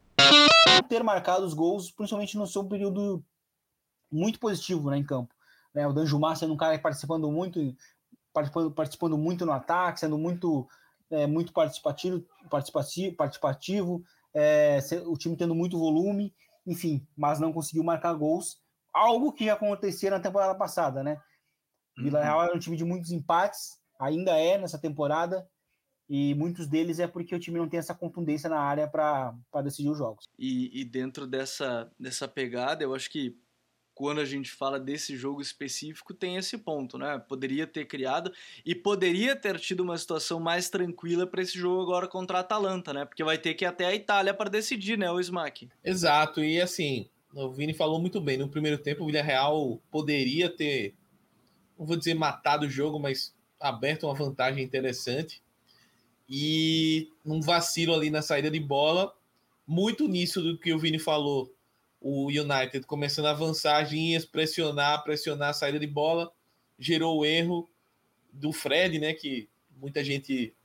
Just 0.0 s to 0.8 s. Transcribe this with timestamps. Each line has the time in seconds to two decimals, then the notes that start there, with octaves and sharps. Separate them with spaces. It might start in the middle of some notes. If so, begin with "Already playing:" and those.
0.19 C#5 F5
0.31 D4
0.48 D#5 E5
0.67 F#4 C5